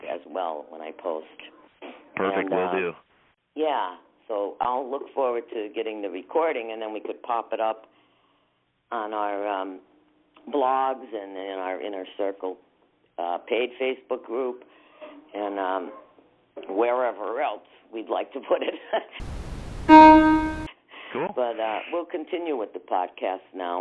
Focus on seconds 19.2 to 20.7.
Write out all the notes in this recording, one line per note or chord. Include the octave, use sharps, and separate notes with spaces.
D#4